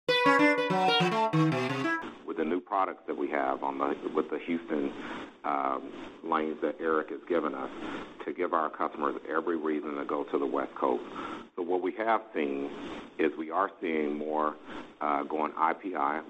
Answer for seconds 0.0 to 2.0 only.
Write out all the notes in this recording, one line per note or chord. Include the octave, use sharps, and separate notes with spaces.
B4
C#4
D4
B4
F#3
A#4
F3
A3
D#3
B2
C3
E4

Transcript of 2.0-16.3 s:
with the new products that we have on the with the Houston um, lanes that Eric has given us to give our customers every reason to go to the West Coast. So what we have seen is we are seeing more uh, going IPI.